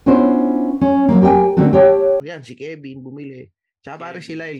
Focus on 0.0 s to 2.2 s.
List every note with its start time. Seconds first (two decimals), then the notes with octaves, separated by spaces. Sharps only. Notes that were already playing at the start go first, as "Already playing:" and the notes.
0.06 B3 C#4 D4 E4 F4 C5
0.81 C#4
1.09 F#3 G#3 A#3
1.22 G4 A#4 D#5 G5 G#5
1.57 D3 A3 A#3 C4 F#4 A4
1.73 G4 C#5 G5 A5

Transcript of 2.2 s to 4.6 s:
Yan, si Kevin bumili. Tsaka pare Kevin. si Lyle.